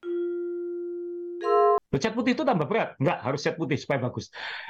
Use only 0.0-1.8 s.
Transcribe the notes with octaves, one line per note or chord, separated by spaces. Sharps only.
F4
G#4 A#4 F5 C6 E6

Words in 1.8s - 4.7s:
Cat putih itu tambah berat. Nggak harus cat putih supaya bagus.